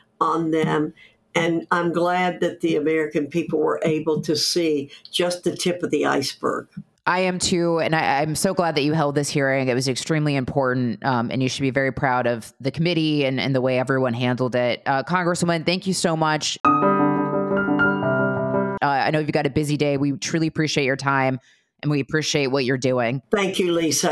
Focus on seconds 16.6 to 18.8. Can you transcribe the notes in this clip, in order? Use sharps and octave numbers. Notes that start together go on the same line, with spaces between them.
D3 D#6
G3
D3
D3
G3
G3
F6
D3
F6
G3
C3
G3
C3
G3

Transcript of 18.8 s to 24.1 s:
Uh, I know you've got a busy day. We truly appreciate your time, and we appreciate what you're doing. Thank you, Lisa.